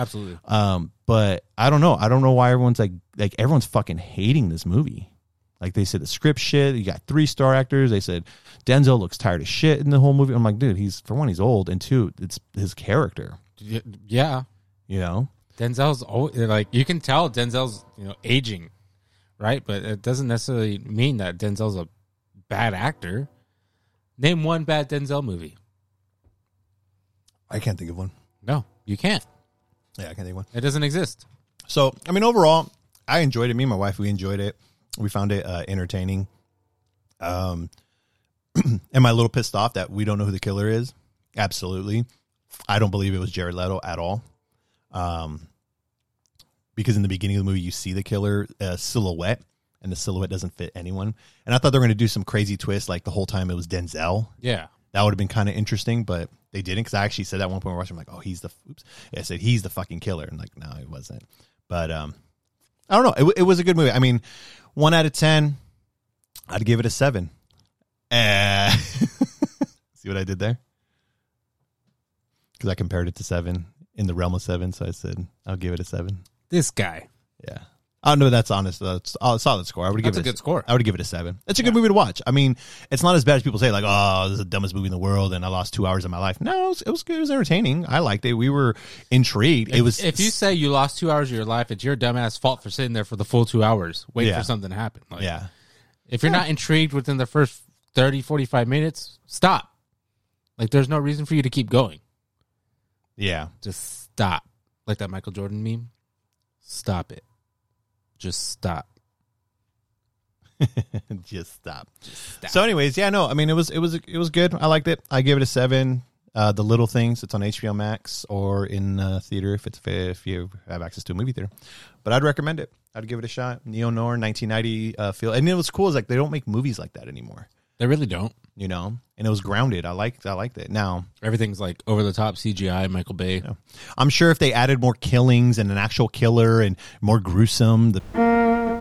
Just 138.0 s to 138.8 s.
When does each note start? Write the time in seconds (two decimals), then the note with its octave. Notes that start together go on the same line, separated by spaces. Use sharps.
138.16 A#3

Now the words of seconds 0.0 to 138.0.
absolutely. Um, but I don't know. I don't know why everyone's like like everyone's fucking hating this movie. Like they said the script shit. You got three star actors. They said Denzel looks tired of shit in the whole movie. I'm like, dude, he's for one, he's old, and two, it's his character. Yeah. You know, Denzel's like you can tell Denzel's you know aging, right? But it doesn't necessarily mean that Denzel's a bad actor. Name one bad Denzel movie. I can't think of one. No, you can't. Yeah, I can't think of one. It doesn't exist. So, I mean, overall, I enjoyed it. Me and my wife, we enjoyed it. We found it uh, entertaining. Um, am I a little pissed off that we don't know who the killer is? Absolutely. I don't believe it was Jared Leto at all. Um, because in the beginning of the movie, you see the killer uh, silhouette, and the silhouette doesn't fit anyone. And I thought they were going to do some crazy twist, like the whole time it was Denzel. Yeah. That would have been kind of interesting, but they didn't because I actually said that one point. We're watching, I'm like, oh, he's the oops. I said he's the fucking killer, and like, no, he wasn't. But um, I don't know. It, it was a good movie. I mean, one out of ten, I'd give it a seven. Uh, see what I did there? Because I compared it to seven in the realm of seven, so I said I'll give it a seven. This guy. Yeah. Oh, I don't know. That's honest. That's a solid score. I would give That's it a good score. I would give it a seven. It's a good movie to watch. I mean, it's not as bad as people say. Like, oh, this is the dumbest movie in the world, and I lost two hours of my life. No, it was, it was good. It was entertaining. I liked it. We were intrigued. It was. If you say you lost two hours of your life, it's your dumbass fault for sitting there for the full two hours waiting Yeah. for something to happen. Like, yeah, If you're not intrigued within the first 30, 45 minutes, stop. Like, there's no reason for you to keep going. yeah. Just stop. Like that Michael Jordan meme. Stop it. Just stop. Just stop. So, anyways, yeah, no. I mean, it was it was it was good. I liked it. I give it a seven. Uh, the little things. It's on HBO Max or in uh, theater if it's if you have access to a movie theater. But I'd recommend it. I'd give it a shot. Neo Noir, 1990 uh, feel, and it was cool. Is like they don't make movies like that anymore. They really don't. You know, and it was grounded. I liked I liked it. Now Everything's like over the top CGI, Michael Bay. I'm sure if they added more killings and an actual killer and more gruesome, the